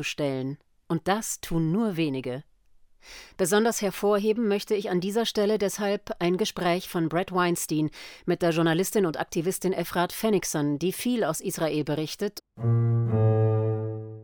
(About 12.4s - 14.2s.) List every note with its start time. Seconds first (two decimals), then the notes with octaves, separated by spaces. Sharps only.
12.58 A#2
13.07 A2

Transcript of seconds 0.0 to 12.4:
stellen. Und das tun nur wenige. Besonders hervorheben möchte ich an dieser Stelle deshalb ein Gespräch von Brett Weinstein mit der Journalistin und Aktivistin Efrat Fenixon, die viel aus Israel berichtet